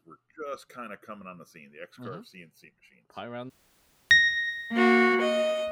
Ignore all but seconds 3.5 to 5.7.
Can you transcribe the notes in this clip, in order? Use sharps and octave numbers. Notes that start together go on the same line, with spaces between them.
A#6
A#3 F#4
D#5